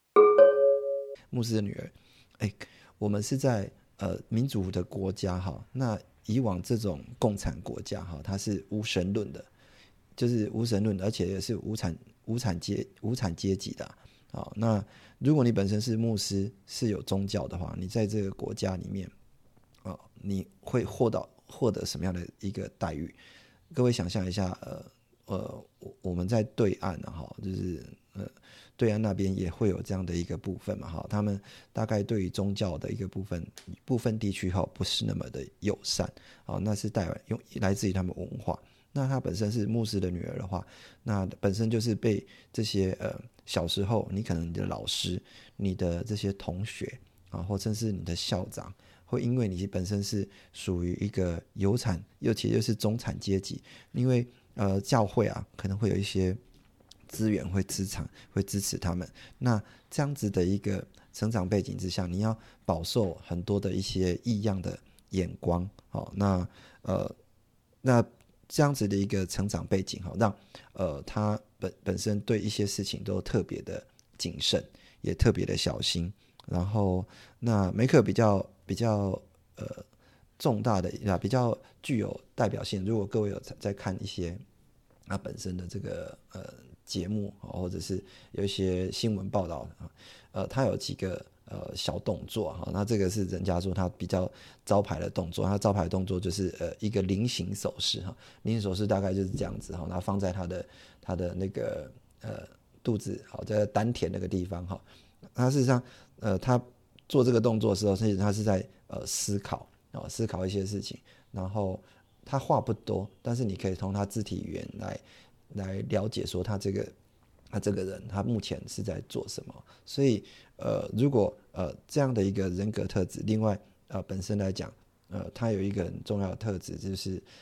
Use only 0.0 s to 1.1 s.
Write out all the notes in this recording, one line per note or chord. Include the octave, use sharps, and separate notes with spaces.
G#4
C#5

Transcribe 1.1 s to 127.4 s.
牧师的女儿，哎，我们是在呃民主的国家哈，那。以往这种共产国家哈，它是无神论的，就是无神论，而且也是无产无产阶无产阶级的。那如果你本身是牧师，是有宗教的话，你在这个国家里面啊，你会获到获得什么样的一个待遇？各位想象一下，呃呃，我我们在对岸呢哈，就是呃。对岸那边也会有这样的一个部分嘛，哈，他们大概对于宗教的一个部分，部分地区哈不是那么的友善，啊，那是带用来自于他们文化。那他本身是牧师的女儿的话，那本身就是被这些呃小时候你可能你的老师、你的这些同学啊，或者是你的校长，会因为你本身是属于一个有产，尤其又是中产阶级，因为呃教会啊可能会有一些。资源会支持，会支持他们。那这样子的一个成长背景之下，你要饱受很多的一些异样的眼光。好，那呃，那这样子的一个成长背景，哈，让呃他本本身对一些事情都特别的谨慎，也特别的小心。然后，那梅克比较比较呃重大的啊，比较具有代表性。如果各位有在看一些他本身的这个呃。节目，或者是有一些新闻报道啊，呃，他有几个呃小动作哈，那这个是人家说他比较招牌的动作，他招牌动作就是呃一个菱形手势哈，菱形手势大概就是这样子哈，那放在他的他的那个呃肚子好在丹田那个地方哈，他事实上呃他做这个动作的时候，其实他是在呃思考啊思考一些事情，然后他话不多，但是你可以从他肢体语言来。来了解说他这个他这个人他目前是在做什么，所以呃如果呃这样的一个人格特质，另外呃本身来讲呃他有一个很重要的特质就是